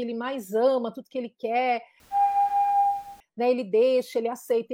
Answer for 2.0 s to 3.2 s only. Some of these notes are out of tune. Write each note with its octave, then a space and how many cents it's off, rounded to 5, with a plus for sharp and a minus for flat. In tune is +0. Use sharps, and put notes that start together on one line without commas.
G5 +45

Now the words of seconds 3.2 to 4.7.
né, ele deixa, ele aceita.